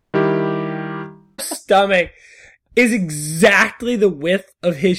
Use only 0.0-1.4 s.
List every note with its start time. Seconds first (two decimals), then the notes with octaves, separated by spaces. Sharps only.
0.14 D#3 G3 E4 G4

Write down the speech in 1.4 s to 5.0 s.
stomach is exactly the width of his